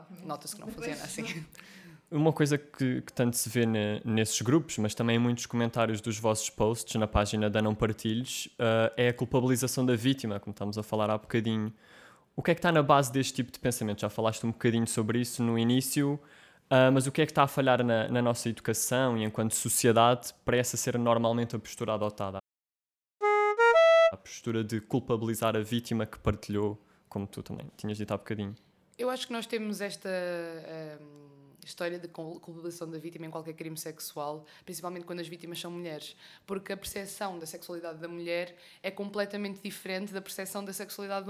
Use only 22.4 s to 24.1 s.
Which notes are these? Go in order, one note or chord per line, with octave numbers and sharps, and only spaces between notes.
G#4
A#4
E5